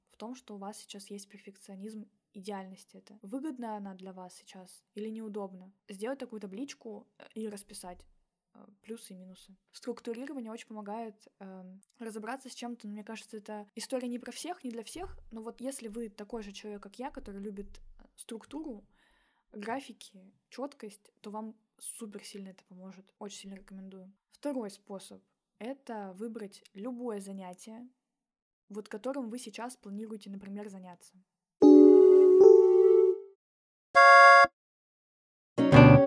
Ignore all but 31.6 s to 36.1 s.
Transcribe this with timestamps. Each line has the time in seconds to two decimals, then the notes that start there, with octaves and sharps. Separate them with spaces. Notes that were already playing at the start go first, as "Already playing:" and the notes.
31.62 D4 F#4 G#4
32.41 G4 A4
33.95 C#5 F5
35.58 F#3 C#4 D#4
35.72 D2 B2 C#4 D4 G4 C#5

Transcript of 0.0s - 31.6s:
В том, что у вас сейчас есть перфекционизм идеальность это. Выгодна она для вас сейчас или неудобно? Сделать такую табличку э, и расписать э, плюсы и минусы. Структурирование очень помогает э, разобраться с чем-то. Мне кажется, это история не про всех, не для всех, но вот если вы такой же человек, как я, который любит э, структуру, графики, четкость, то вам супер сильно это поможет. Очень сильно рекомендую. Второй способ— это выбрать любое занятие, вот которым вы сейчас планируете, например, заняться